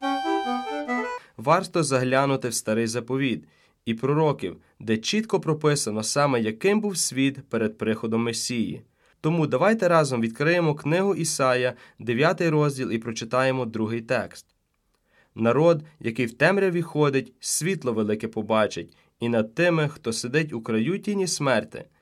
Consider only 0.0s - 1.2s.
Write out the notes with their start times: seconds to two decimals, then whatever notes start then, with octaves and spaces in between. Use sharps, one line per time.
0.02 C#4 G5
0.24 E4 G4
0.45 B3
0.66 D4 A4
0.87 B3 E5
0.97 A4
1.03 B4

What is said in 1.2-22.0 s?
варто заглянути в старий заповіт і пророків, де чітко прописано саме, яким був світ перед приходом Месії. Тому давайте разом відкриємо книгу Ісая, 9 розділ, і прочитаємо другий текст. Народ, який в темряві ходить, світло велике побачить, і над тими, хто сидить у краю тіні смерти,